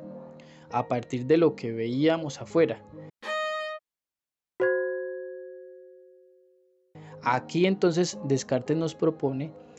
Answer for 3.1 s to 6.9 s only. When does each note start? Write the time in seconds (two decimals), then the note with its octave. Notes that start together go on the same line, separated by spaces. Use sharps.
3.22 D#5
4.60 F#4 C5 G#6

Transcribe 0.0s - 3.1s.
a partir de lo que veíamos afuera.